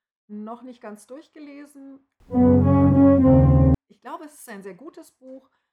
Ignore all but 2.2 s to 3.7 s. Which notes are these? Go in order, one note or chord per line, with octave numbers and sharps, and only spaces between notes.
F#2 C#3 B3
C#4
C#4
D#2 C#3 C4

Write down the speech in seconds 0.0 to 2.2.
noch nicht ganz durchgelesen.